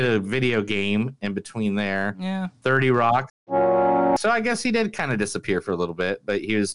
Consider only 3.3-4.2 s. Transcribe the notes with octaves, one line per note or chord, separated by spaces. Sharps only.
A#2 F#3 C#4